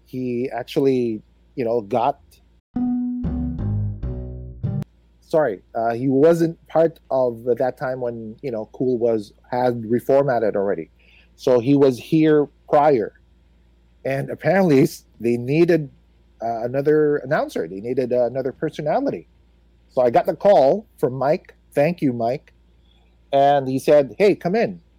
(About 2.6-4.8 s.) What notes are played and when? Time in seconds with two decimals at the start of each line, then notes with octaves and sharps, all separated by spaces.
2.76 B3
3.24 C#2 E3 G3 B3
3.58 G#1 G#2
4.03 B1
4.63 A#2 D3 E3 G3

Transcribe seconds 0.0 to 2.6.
He actually, you know, got